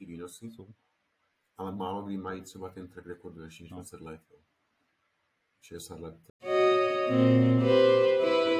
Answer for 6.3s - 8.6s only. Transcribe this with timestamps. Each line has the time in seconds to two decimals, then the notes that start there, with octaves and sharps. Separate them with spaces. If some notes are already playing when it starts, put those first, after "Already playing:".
6.44 F#4 C#5 D#5
7.07 A#2 C4
7.61 G4 B4 C5
8.21 E4 B4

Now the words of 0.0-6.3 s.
výnosy, jsou. ale málo kdy mají třeba ten track record delší než no. 20 let. Jo. 60 let